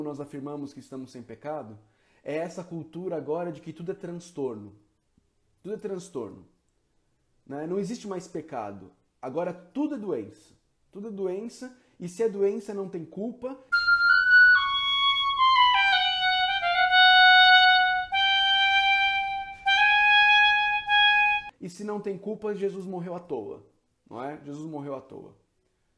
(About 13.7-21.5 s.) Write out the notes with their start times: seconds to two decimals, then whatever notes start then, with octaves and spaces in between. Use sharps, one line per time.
13.72 F6
13.91 F6
14.09 F#6
14.28 F#6
14.55 C#6
15.37 C6
15.56 B5
15.74 G5
15.93 F#5
16.48 G5
16.62 F5
16.75 F#5
16.89 F#5
18.12 G5
19.66 G5
19.78 G#5
20.87 G#5